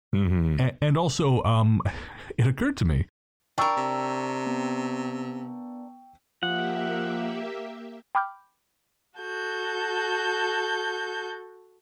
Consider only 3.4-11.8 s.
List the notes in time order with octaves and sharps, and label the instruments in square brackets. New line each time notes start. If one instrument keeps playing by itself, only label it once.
[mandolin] D4 A#4 [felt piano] G5 C#6 E6
[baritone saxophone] C3
[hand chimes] B3
[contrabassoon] F3 [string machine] A#3 G4 E5 [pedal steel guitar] F#5
[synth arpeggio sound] G5 B5 D6 F6 G6
[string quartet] F#4 A4 G6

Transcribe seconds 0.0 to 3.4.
hmm A- and also, um, it occurred to me